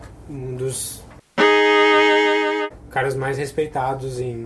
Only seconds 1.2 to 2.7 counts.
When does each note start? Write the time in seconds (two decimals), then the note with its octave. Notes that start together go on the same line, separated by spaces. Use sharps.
1.37 D#4 G#4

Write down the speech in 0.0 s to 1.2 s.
um dos